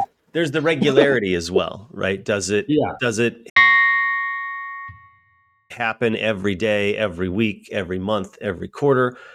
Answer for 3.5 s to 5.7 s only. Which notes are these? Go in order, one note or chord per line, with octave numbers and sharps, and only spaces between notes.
C#6 A#6 C7